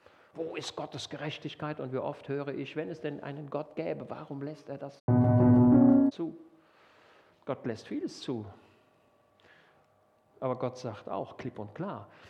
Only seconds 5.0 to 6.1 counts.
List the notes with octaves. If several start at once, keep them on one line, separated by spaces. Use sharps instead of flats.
B2
B2
B2
B2
C#4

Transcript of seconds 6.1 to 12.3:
zu? Gott lässt vieles zu. Aber Gott sagt auch klipp und klar,